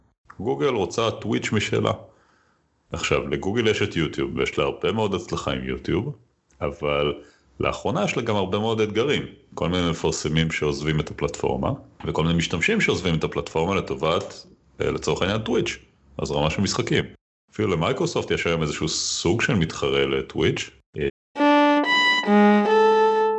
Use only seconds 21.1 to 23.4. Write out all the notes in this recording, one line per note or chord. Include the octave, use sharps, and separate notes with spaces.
D4
B5
G#3
A4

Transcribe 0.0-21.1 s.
גוגל רוצה טוויץ' משלה. עכשיו, לגוגל יש את יוטיוב, ויש לה הרבה מאוד הצלחה עם יוטיוב, אבל לאחרונה יש לה גם הרבה מאוד אתגרים. כל מיני מפרסמים שעוזבים את הפלטפורמה, וכל מיני משתמשים שעוזבים את הפלטפורמה לטובת לצורך העניין טוויץ', אז רמה של משחקים. אפילו למייקרוסופט יש היום איזשהו סוג של מתחרה לטוויץ',